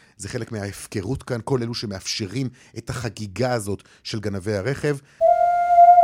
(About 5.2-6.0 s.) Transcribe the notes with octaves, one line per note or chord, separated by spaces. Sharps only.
E5
F5